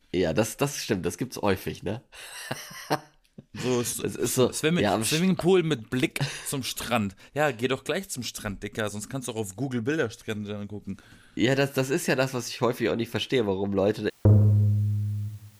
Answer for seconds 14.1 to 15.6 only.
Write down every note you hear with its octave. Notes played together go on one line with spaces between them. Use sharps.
G#2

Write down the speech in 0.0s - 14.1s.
Ja, das, das stimmt. Das gibt's häufig, ne? So ist, Es ist so. Swimming, ja, Swimmingpool mit Blick zum Strand. Ja, geh doch gleich zum Strand, Dicker, sonst kannst du auch auf Google Bilderstrände angucken. Ja, das, das ist ja das, was ich häufig auch nicht verstehe, warum Leute da